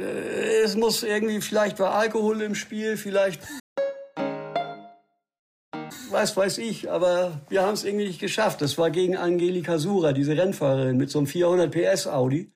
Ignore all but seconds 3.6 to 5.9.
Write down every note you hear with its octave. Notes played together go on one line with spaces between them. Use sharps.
C#5
D#3 G#3 C#4
F5
D#3 A#3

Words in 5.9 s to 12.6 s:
weiß, weiß ich, aber wir haben es irgendwie nicht geschafft. Das war gegen Angelika Sura, diese Rennfahrerin mit so einem 400 PS Audi.